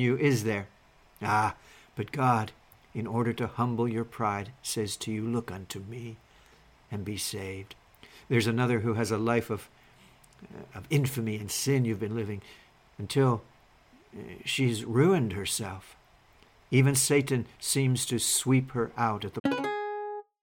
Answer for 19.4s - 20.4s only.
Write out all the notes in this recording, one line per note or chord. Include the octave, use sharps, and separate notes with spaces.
C#4
B4
C#4
G#4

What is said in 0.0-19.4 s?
you, is there? Ah, but God, in order to humble your pride, says to you, Look unto me and be saved. There's another who has a life of, of infamy and sin you've been living until she's ruined herself. Even Satan seems to sweep her out at the